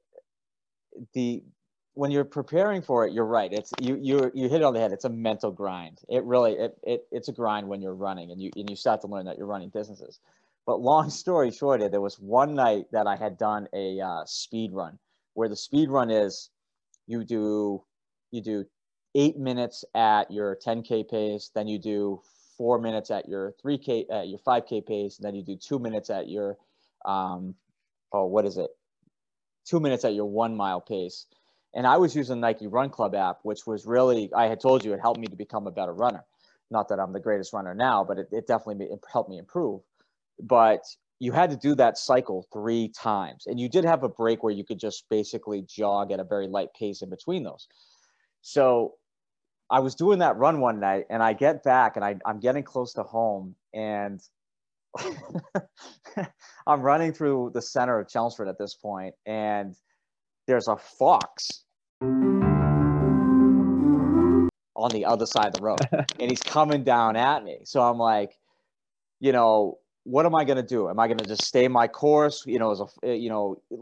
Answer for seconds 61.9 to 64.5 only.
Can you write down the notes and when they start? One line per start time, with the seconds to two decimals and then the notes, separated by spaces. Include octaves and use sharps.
62.01 C3
62.22 G3 G4
62.41 D2
62.61 D2
62.73 D4
62.81 D2
62.99 G3 C4
63.20 F2
63.40 G3
63.58 F2
63.78 D3 D4
63.94 C4
63.99 F2 D4
64.12 E4
64.17 F2 F4
64.32 G4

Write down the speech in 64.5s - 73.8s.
on the other side of the road, and he's coming down at me. So I'm like, you know, what am I going to do? Am I going to just stay my course? You know, as a, you know,